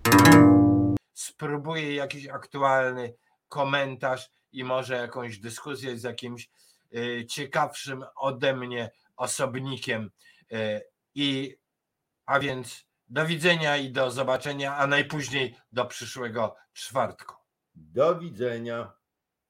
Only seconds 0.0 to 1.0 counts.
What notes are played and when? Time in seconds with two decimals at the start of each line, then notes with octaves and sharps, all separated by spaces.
0.05 A#2
0.12 G2
0.18 B2
0.25 E3
0.32 A#2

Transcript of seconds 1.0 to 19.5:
spróbuję jakiś aktualny komentarz i może jakąś dyskusję z jakimś y, ciekawszym ode mnie osobnikiem y, i a więc do widzenia i do zobaczenia, a najpóźniej do przyszłego czwartku. Do widzenia.